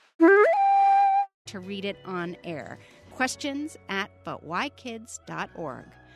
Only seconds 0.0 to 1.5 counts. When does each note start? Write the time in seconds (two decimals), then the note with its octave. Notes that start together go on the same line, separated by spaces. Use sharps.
0.20 E4
0.28 G4
0.37 G#4
0.45 E5
0.53 G#5
0.57 G5